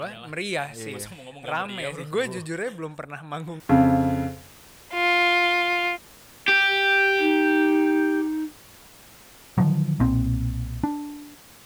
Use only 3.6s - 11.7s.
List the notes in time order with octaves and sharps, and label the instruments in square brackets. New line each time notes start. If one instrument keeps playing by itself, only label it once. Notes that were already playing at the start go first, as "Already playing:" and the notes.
[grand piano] F2 C#3
[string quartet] F4
[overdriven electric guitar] G4
[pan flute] D#4
[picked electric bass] D3 D#3 F3 F#3
B1 A#2 C4
D4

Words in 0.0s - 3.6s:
apa lah. meriah Iya. sih nggak rame meriah, sih gue jujurnya belum pernah manggung